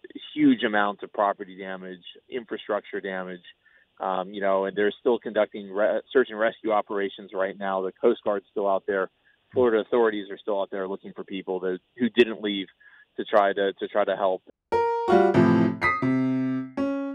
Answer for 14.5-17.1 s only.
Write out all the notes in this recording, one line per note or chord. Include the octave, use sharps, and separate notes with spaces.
A#4
G3 F4 F#4
A2 C3 E3 F3
D#6 B6 C7
C3
C#4